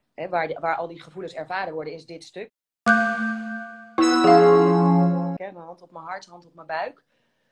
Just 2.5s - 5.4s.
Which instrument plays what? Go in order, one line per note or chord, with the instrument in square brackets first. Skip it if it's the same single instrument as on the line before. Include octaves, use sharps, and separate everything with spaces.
[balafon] A3 [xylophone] D6 F#6 G6
[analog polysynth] B3 E6 [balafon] E4
[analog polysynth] F3 C#4 [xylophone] G#4 F5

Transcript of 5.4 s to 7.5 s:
Hè, mijn hand op mijn hart, hand op mijn buik.